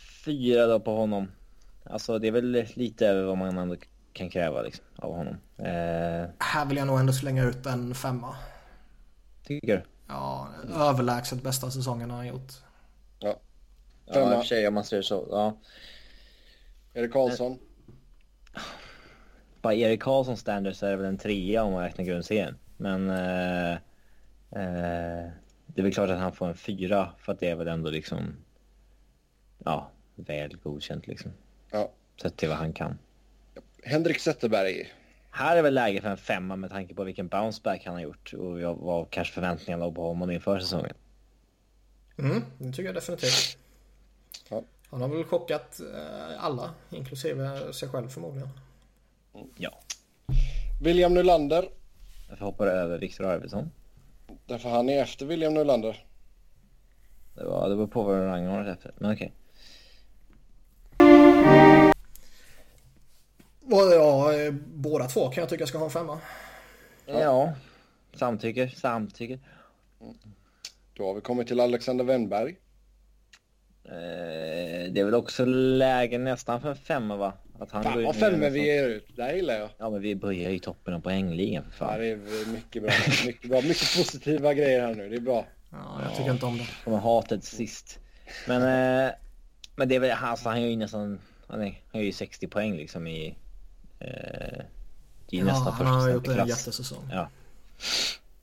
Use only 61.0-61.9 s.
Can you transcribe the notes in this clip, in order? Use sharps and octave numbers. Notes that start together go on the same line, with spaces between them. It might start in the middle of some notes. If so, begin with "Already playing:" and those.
Already playing: D4 F4
D3 G3 B3 D#4 G4